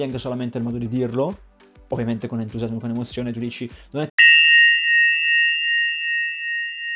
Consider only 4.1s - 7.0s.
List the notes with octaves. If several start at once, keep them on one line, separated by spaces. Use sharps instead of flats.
A#6 B6 E7 F7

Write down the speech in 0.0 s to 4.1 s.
anche solamente il modo di dirlo, ovviamente con entusiasmo con emozione, tu dici domani